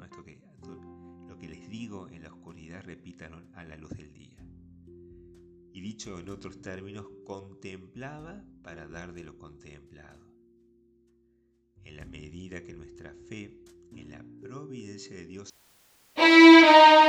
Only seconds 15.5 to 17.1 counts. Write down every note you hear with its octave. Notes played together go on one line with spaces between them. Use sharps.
E4
D#4